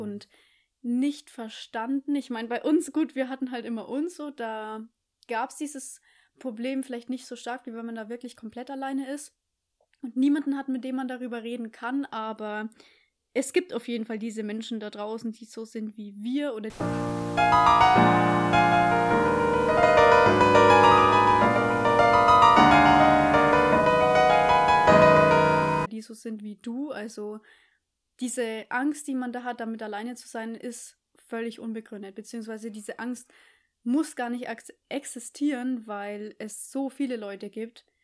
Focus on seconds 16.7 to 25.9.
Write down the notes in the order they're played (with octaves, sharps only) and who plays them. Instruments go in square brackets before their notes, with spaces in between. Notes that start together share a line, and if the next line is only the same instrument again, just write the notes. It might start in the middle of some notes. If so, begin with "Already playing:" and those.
[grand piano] A#2 F3 A#3 D4
F5 G#5
B5 D#6
A#5 D6
F#5 A#5
A#2 F3 G#3 D4
F5 G#5
F5 G#5
A#4
D#2 D#3 G#3 D4 A#4
B4
A#4
B4
B4 D#5
F5
B4 D#5
A#4 D5
B4
G#2 F#3 D4 B4
B4
A#4 D5
G#5 B5
A#5 D6
D#6
A#5 D6
G#5 B5
G#5 B5
A#2 G#3 B3 D4 D5 F5
A#4 D5
B4
A#4 D5
D5 F5
B5 D#6
B5 D#6
A#5 D6
D#2 D3 G#3 D4 F#5 A#5
F5 G#5
F#5 A#5
D#5 F#5
A#4 D5
B4
F#2 D#3 G#3 B4 D#5
B4 D#5
D#5 F#5
D#5 F#5
F5 G#5
G#5 B5
G#5 B5
F#2 D#3 G#3 B4 D#5
B4 D#5
B4
A#4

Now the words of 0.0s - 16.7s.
Und nicht verstanden. Ich meine, bei uns, gut, wir hatten halt immer uns so, da gab es dieses Problem vielleicht nicht so stark, wie wenn man da wirklich komplett alleine ist und niemanden hat, mit dem man darüber reden kann, aber es gibt auf jeden Fall diese Menschen da draußen, die so sind wie wir oder